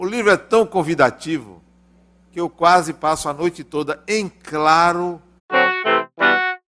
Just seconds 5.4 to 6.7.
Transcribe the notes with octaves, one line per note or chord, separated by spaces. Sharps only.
D3 F#3 C4 F#4
C3 E3 A3 C4
E3 G3 B3 D4 F#4